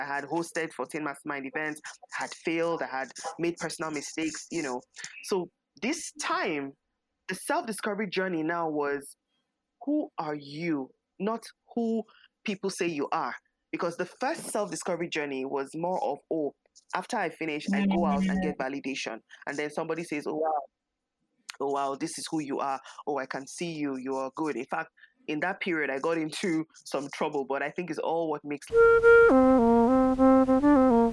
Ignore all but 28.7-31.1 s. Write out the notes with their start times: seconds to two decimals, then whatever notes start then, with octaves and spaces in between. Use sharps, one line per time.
28.72 A#4
29.02 A#4
29.30 C4
29.59 A#3
29.88 C4
30.17 C4
30.47 C4
30.61 D4
30.76 C4
30.91 A#3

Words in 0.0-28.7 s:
I had hosted 14 mastermind events, had failed, I had made personal mistakes, you know. So this time, the self discovery journey now was who are you, not who people say you are. Because the first self discovery journey was more of, oh, after I finish, I go out and get validation. And then somebody says, oh, wow, oh, wow, this is who you are. Oh, I can see you. You are good. In fact, in that period, I got into some trouble, but I think it's all what makes